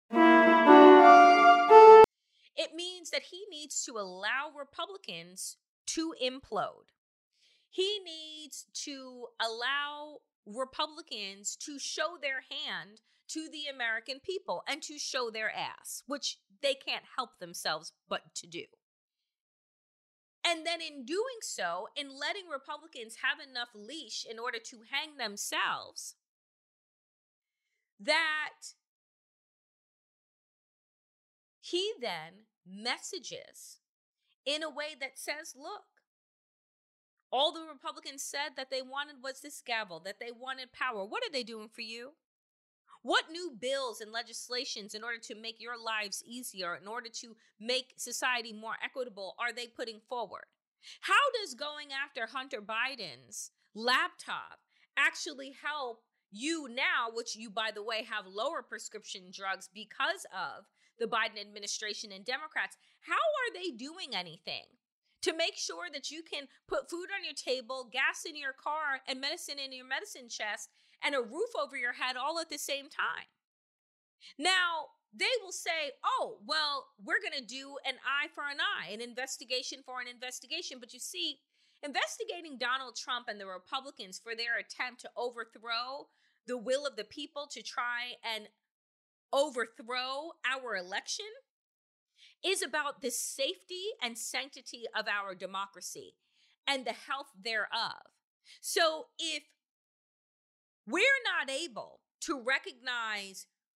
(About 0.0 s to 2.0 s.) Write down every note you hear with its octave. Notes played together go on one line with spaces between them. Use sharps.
A#3 E4
D4 F#4
F5 D6
A4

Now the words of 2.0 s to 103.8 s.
It means that he needs to allow Republicans to implode. He needs to allow Republicans to show their hand to the American people and to show their ass, which they can't help themselves but to do. And then in doing so, in letting Republicans have enough leash in order to hang themselves, that he then messages in a way that says, look, all the Republicans said that they wanted was this gavel, that they wanted power. What are they doing for you? What new bills and legislations, in order to make your lives easier, in order to make society more equitable, are they putting forward? How does going after Hunter Biden's laptop actually help you now, which you, by the way, have lower prescription drugs because of the Biden administration and Democrats? How are they doing anything? to make sure that you can put food on your table, gas in your car, and medicine in your medicine chest, and a roof over your head all at the same time. Now, they will say, oh, well, we're going to do an eye for an eye, an investigation for an investigation. But you see, investigating Donald Trump and the Republicans for their attempt to overthrow the will of the people to try and overthrow our election is about the safety and sanctity of our democracy and the health thereof. So if we're not able to recognize